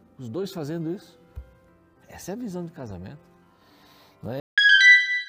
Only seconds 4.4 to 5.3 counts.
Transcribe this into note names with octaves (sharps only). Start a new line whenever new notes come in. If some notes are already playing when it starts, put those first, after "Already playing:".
G#6
G6
B6